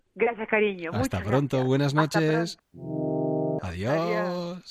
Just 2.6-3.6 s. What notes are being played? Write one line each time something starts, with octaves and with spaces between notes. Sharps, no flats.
F2 C3 D#3